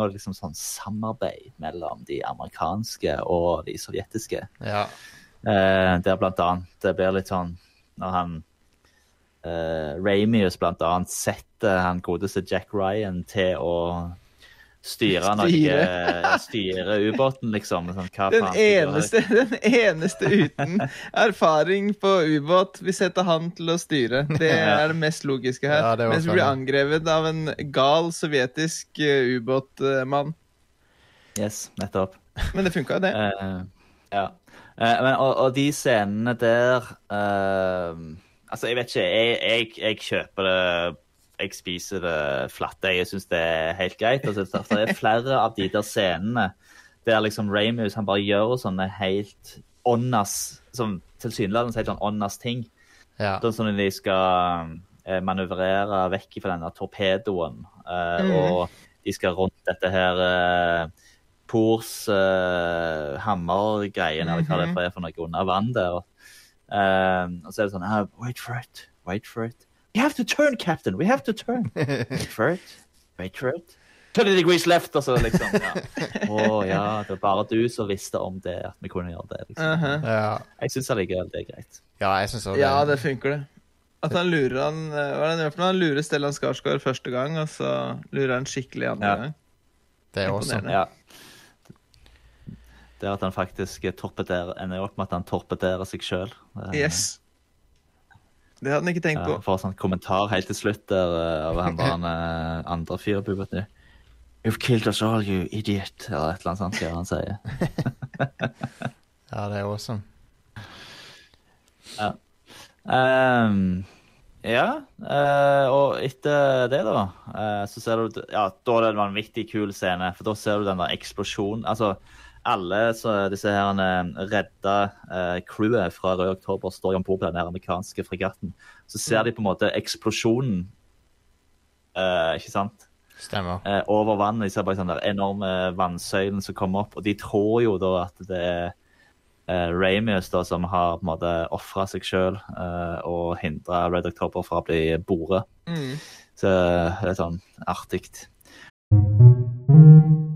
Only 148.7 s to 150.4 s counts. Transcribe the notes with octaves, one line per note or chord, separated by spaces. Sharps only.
G#2
B2
C#3
D#3